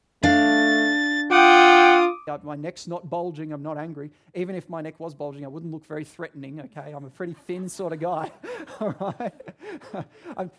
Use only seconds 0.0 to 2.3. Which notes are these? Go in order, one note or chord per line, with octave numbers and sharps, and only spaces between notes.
A3 D4 F5 A6
F4 F#5 G5 D6 D#6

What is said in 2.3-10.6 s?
I, my neck's not bulging. I'm not angry. Even if my neck was bulging, I wouldn't look very threatening. Okay, I'm a pretty thin sort of guy. All right.